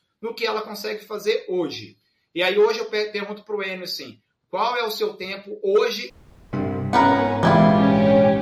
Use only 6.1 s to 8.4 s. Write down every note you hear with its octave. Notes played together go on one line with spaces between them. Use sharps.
G2 C3 G3
G#2 B3 C#4 A#4 B4 F#5
A#1 G#2 C3 E3 G3 G#3 E4 F4
C#4 G4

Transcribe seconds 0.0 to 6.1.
no que ela consegue fazer hoje. E aí hoje eu pergunto para o Enio assim, qual é o seu tempo hoje